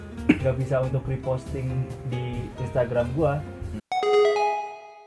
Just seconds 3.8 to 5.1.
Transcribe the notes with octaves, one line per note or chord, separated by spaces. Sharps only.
F#5
G#4
G#4
E5
G#5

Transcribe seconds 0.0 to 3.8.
nggak bisa untuk reposting di Instagram gue